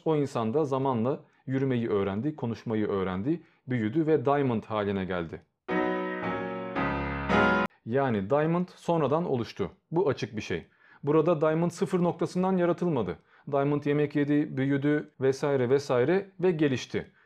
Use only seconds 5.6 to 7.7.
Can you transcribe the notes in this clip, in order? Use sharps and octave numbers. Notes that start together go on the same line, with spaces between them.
F#3 B3 D#4 F#4
A#2 F#3 C#4
C#2 C#3 F3
G#2 F#3 B3 F4 G#4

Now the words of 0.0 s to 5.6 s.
O insan da zamanla yürümeyi öğrendi, konuşmayı öğrendi, büyüdü ve Diamond haline geldi.